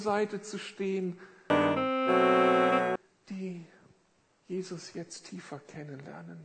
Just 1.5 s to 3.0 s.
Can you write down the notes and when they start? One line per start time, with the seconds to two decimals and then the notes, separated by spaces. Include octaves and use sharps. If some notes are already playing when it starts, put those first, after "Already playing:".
Already playing: G2 D#3 G#3 B3 D4
1.76 C4
2.07 B2 F#3 A3
2.72 C4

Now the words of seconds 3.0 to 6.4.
die Jesus jetzt tiefer kennenlernen